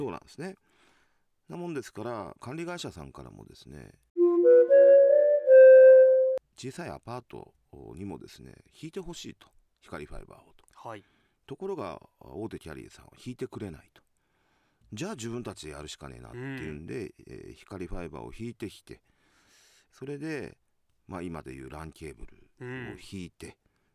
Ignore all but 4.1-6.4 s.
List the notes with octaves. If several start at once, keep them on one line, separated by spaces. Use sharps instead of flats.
F4
B4
C#5
D5
C5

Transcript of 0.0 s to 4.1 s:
そうなんですね。なもんですから管理会社さんからもですね